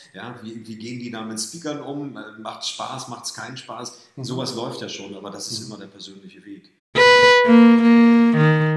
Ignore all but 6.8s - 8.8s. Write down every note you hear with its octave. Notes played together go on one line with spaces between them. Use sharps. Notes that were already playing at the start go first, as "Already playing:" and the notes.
B4
A#3
A#3
D#3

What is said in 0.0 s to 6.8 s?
Ja, wie, wie gehen die da mit Speakern um? Macht es Spaß? Macht es keinen Spaß? Mhm. Sowas läuft ja schon, aber das ist mhm. immer der persönliche Weg.